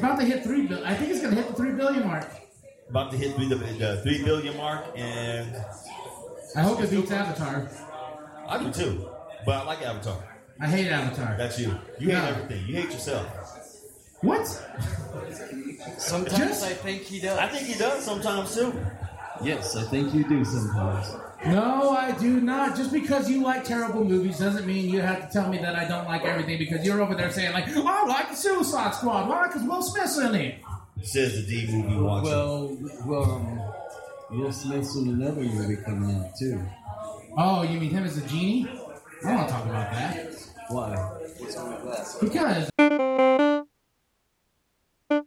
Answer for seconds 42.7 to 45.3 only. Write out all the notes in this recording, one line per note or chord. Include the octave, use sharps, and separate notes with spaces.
D4
D4
C4
C4
D4
D4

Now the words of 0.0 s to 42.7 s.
about to hit three billion. I think it's going to hit the three billion mark. About to hit the, the three billion mark, and I hope it beats Avatar. I do too. But I like Avatar. I hate Avatar. That's you. You No. hate everything. You hate yourself. what? Sometimes Just- I think he does. I think he does sometimes too. yes, I think you do sometimes. No, I do not. Just because you like terrible movies doesn't mean you have to tell me that I don't like everything because you're over there saying like, oh, I like the Suicide Squad. Why? Because Will Smith's in it. Says the D movie watcher. Well, well, um, Will Smith's in another movie coming out too. Oh, you mean him as a genie? I don't want to talk about that. Why? Because